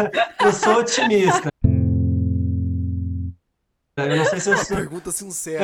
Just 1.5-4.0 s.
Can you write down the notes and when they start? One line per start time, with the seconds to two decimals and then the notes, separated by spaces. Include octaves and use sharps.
1.64 F2 A2 C3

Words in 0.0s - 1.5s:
eu sou otimista.